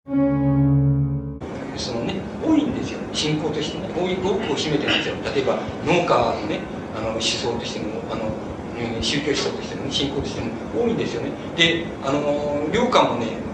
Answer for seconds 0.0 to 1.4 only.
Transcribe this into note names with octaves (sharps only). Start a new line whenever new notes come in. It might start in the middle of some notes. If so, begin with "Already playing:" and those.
D2 C#3 C#4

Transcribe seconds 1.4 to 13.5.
そのね多いんですよ。信仰としてね多い多くを占めてるんですよ。例えば農家のねあの思想としてもあの宗教思想としても、ね、信仰としても多いんですよね。であの良寛もね